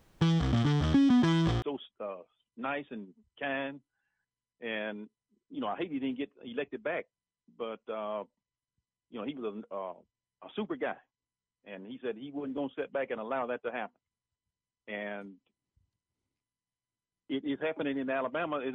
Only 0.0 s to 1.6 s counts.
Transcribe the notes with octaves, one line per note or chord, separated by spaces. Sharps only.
E3
C2
A#2
D3
D#2
C#4
B3
E3
A#1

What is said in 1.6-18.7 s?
so nice and kind. And you know, I hate he didn't get elected back, but uh, you know, he was a, uh, a super guy, and he said he wasn't going to sit back and allow that to happen. And it is happening in Alabama as